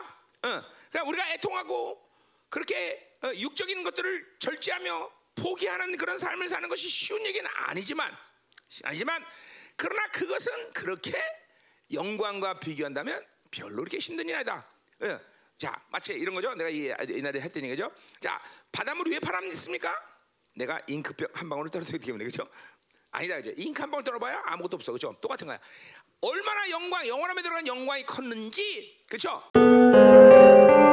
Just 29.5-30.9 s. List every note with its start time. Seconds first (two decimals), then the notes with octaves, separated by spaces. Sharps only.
29.55 B3 A4
29.93 G#3 C5
30.13 C5
30.31 G4 C#5
30.69 D4